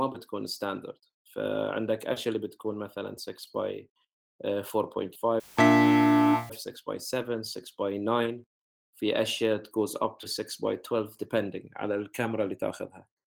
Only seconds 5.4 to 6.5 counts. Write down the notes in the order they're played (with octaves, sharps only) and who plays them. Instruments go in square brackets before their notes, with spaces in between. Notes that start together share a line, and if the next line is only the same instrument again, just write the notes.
[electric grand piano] A#2 E5 B6 [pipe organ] D4